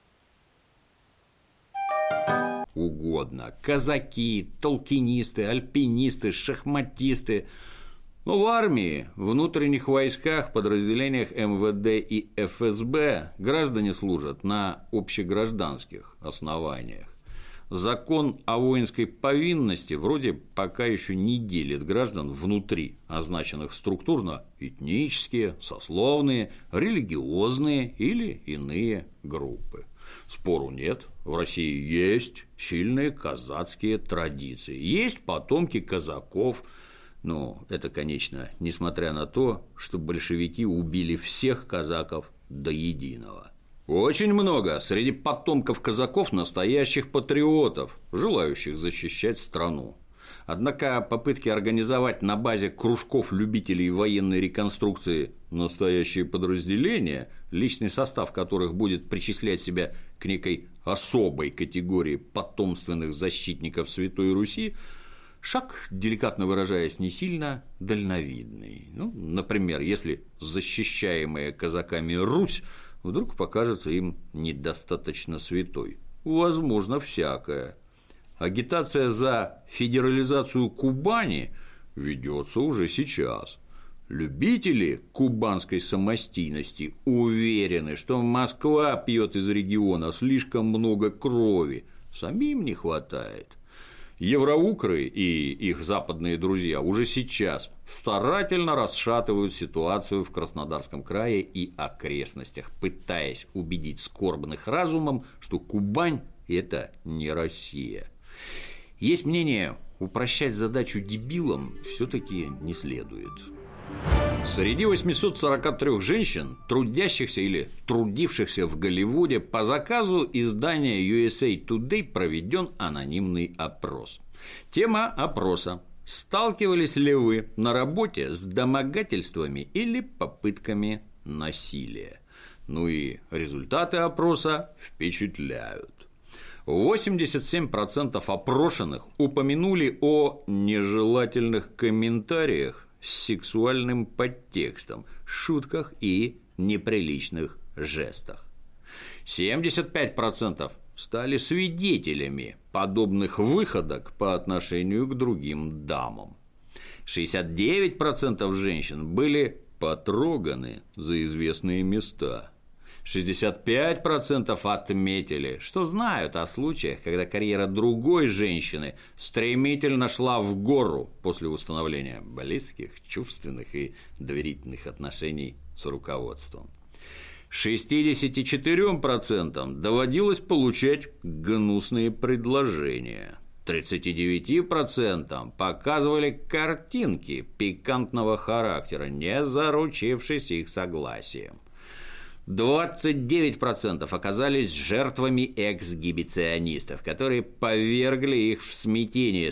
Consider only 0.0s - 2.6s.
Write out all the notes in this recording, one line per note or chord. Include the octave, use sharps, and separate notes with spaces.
G5
D#5 D6
F5
G3 B3 G6
G#5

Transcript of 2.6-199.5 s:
угодно. Казаки, толкинисты, альпинисты, шахматисты– но в армии, внутренних войсках, подразделениях МВД и ФСБ граждане служат на общегражданских основаниях. Закон о воинской повинности вроде пока еще не делит граждан внутри означенных структур на этнические, сословные, религиозные или иные группы. Спору нет, в России есть сильные казацкие традиции, есть потомки казаков– но это, конечно, несмотря на то, что большевики убили всех казаков до единого. Очень много среди потомков казаков настоящих патриотов, желающих защищать страну. Однако попытки организовать на базе кружков любителей военной реконструкции настоящие подразделения, личный состав которых будет причислять себя к некой особой категории потомственных защитников Святой Руси, Шаг, деликатно выражаясь, не сильно дальновидный. Ну, например, если защищаемая казаками Русь вдруг покажется им недостаточно святой. Возможно, всякое. Агитация за федерализацию Кубани ведется уже сейчас. Любители кубанской самостийности уверены, что Москва пьет из региона слишком много крови, самим не хватает. Евроукры и их западные друзья уже сейчас старательно расшатывают ситуацию в Краснодарском крае и окрестностях, пытаясь убедить скорбных разумом, что Кубань– это не Россия. Есть мнение, упрощать задачу дебилам все таки не следует. Среди 843 женщин, трудящихся или трудившихся в Голливуде, по заказу издания USA Today проведен анонимный опрос. Тема опроса Сталкивались ли вы на работе с домогательствами или попытками насилия? Ну и результаты опроса впечатляют. 87% опрошенных упомянули о нежелательных комментариях с сексуальным подтекстом, шутках и неприличных жестах. 75% стали свидетелями подобных выходок по отношению к другим дамам. 69% женщин были потроганы за известные места– 65% отметили, что знают о случаях, когда карьера другой женщины стремительно шла в гору после установления близких, чувственных и доверительных отношений с руководством. 64% доводилось получать гнусные предложения. 39% показывали картинки пикантного характера, не заручившись их согласием. 29% оказались жертвами эксгибиционистов, которые повергли их в смятение,